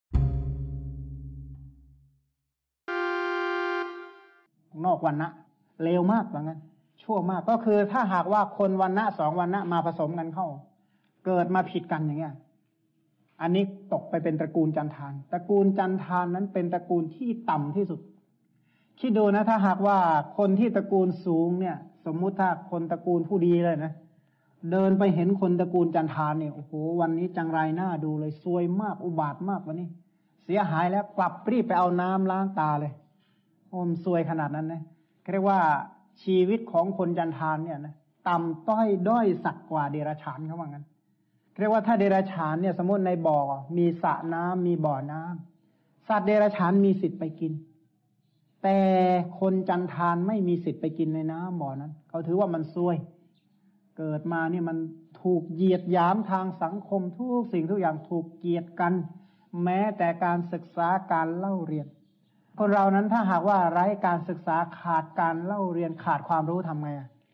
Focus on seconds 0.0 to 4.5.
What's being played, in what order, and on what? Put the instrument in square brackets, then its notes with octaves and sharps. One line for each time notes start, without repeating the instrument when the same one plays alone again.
[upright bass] C2 C#3
[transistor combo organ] F4 G4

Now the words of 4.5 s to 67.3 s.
นอกวันณะเลวมากเหมือนกันชั่วมากก็คือถ้าหากว่าคนวันณะสองวันณะมาผสมกันเข้าเกิดมาผิดกันอย่างเงี้ยอันนี้ตกไปเป็นตระกูลจันทาน ตระกูลจันทานนั้นเป็นตระกูลที่ต่ำที่สุดคิดดูนะถ้าหากว่าคนที่ตระกูลสูงเนี่ย สมมุติถ้าคนตระกูลผู้ดีเลยนะเดินไปเห็นคนตระกูลจันทานเนี่ยโอ้โหวันนี้จังไรหน้าดูเลยซวยมากอุบาทมากวันนี้เสียหายแล้วกลับรีบไปเอาน้ำล้างตาเลยโอ้มซวยขนาดนั้นนะเรียกว่าชีวิตของคนจันทานเนี่ยนะต่ำต้อยด้อยสักกว่าเดรัจฉานเขาว่างั้นเรียกว่าถ้าเดรัจฉานเนี่ยสมมติในบ่อมีสระน้ำมีบ่อน้ำสัตว์เดรัจฉานมีสิทธิ์ไปกินแต่คนจันทานไม่มีสิทธิ์ไปกินในน้ำบ่อนั้นเขาถือว่ามันซวยเเกิดมาเนี่ยมันถูกเหยียดยามทางสังคมทุกสิ่งทุกอย่างถูกเกียดกันแม้แต่การศึกษาการเล่าเรียนคนเรานั้นถ้าหากว่าไร้การศึกษาขาดการเล่าเรียนขาดความรู้ทำไง